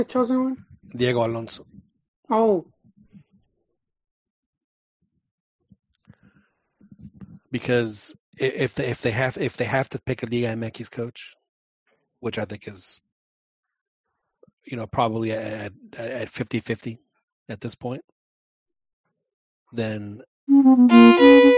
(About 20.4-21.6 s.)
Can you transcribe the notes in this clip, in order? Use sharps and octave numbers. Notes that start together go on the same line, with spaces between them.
C#4
C4
B3
A#3 F4
C#4 B4
C#4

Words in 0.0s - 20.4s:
chosen one? Diego Alonso. Oh, because if they if they have if they have to pick a Liga MX coach, which I think is you know probably at at 50-50 at this point, then